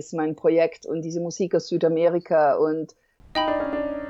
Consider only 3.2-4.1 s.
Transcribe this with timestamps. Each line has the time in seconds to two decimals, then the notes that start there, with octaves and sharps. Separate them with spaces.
3.35 D#4 D#5 G5 B5
3.48 D4
3.60 C#4
3.73 D4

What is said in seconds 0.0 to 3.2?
ist, mein Projekt und diese Musik aus Südamerika und